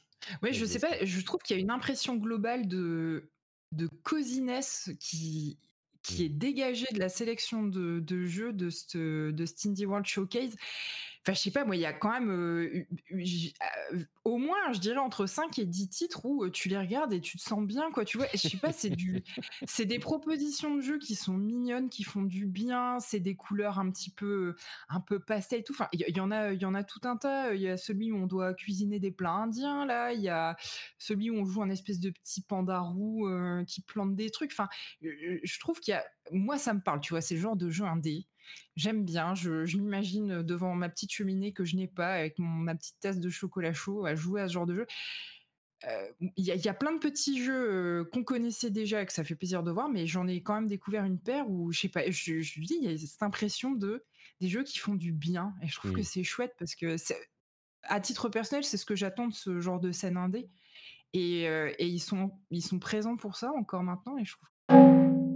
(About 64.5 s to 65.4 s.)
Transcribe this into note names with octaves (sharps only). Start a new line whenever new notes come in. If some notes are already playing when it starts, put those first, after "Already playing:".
E3 F#3 C4 B4 C#5 G#5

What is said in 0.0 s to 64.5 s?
Ouais, je sais pas, je trouve qu'il y a une impression globale de de cosiness qui, qui est dégagé de la sélection de, de jeux de ce de Indie World Showcase. Enfin, je sais pas, moi, il y a quand même euh, euh, au moins, je dirais, entre 5 et 10 titres où euh, tu les regardes et tu te sens bien, quoi. Tu vois, je sais pas, c'est du, c'est des propositions de jeux qui sont mignonnes, qui font du bien, c'est des couleurs un petit peu, un peu pastel et tout. Enfin, il y, en a, il y en a tout un tas. Il y a celui où on doit cuisiner des plats indiens, là. Il y a celui où on joue un espèce de petit panda roux qui plante des trucs. Enfin, je trouve qu'il qu'il y a, moi, ça me parle, tu vois, c'est le genre de jeu indé. J'aime bien, je, je m'imagine devant ma petite cheminée que je n'ai pas, avec mon, ma petite tasse de chocolat chaud, à jouer à ce genre de jeu. Euh, Il y, a- il y a plein de petits jeux euh, qu'on connaissait déjà, que ça fait plaisir de voir, mais j'en ai quand même découvert une paire où, je sais pas, je, je dis, il y a cette impression de des jeux qui font du bien. Et je trouve Mm. que c'est chouette parce que, à titre personnel, c'est ce que j'attends de ce genre de scène indé. Et, euh, et ils, sont, ils sont présents pour ça encore maintenant, et je trouve